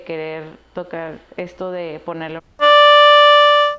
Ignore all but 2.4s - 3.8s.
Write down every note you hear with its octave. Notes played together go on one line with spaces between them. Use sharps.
D5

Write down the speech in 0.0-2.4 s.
querer tocar esto de ponerle